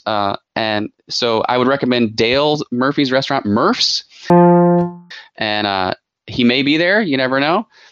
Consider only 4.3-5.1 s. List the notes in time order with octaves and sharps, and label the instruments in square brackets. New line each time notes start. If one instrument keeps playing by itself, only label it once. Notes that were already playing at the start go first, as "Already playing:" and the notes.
Already playing: [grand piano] F3